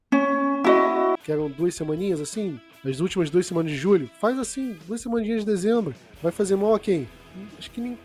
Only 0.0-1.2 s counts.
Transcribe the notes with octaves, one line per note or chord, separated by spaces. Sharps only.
C#4
E4 F#4 D#5